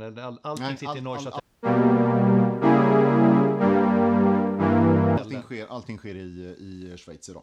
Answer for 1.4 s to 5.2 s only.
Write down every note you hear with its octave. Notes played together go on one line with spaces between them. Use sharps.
B2 G3 A#3
C#3 G3 A#3 E4 G#4
G2 G3 A#3
G2 E3 A#3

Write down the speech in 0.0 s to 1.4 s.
Eller all, allting Nej, sitter i all, all, Neuchâtel?